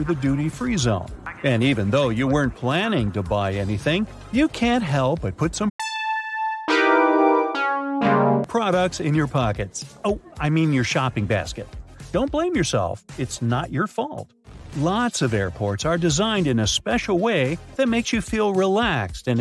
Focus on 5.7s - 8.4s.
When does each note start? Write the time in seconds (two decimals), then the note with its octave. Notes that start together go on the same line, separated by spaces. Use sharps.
5.79 A5
6.68 D#4 E4 G4 A#4 B4 D6
7.54 C#4
8.01 C#3 G3 G#3 A#3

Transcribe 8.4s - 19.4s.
products in your pockets. Oh, I mean your shopping basket. Don't blame yourself, it's not your fault. Lots of airports are designed in a special way that makes you feel relaxed and